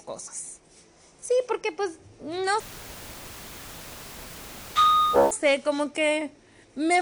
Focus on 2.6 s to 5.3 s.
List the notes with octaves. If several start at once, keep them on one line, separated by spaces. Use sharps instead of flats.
D#6
C#2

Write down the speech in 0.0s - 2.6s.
cosas. Sí, porque pues no